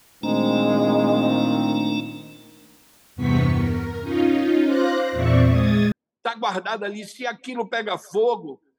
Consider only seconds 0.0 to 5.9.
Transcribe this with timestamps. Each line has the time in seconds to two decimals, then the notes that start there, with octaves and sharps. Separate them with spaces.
0.23 A#2 D#3 G#3 A3 C4 D4 A#5
3.16 E2 G2 C3 B3 C#6 B6
3.53 A#4
4.01 C#4 D#4 F4
4.65 C5 F5 C6 D6 F#6 A#6
5.12 E2 A#2 C4 D5 E5 C#6
5.49 G#3 D#6 G#6 A6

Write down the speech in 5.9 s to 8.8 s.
está guardado ali. Se aquilo pega fogo,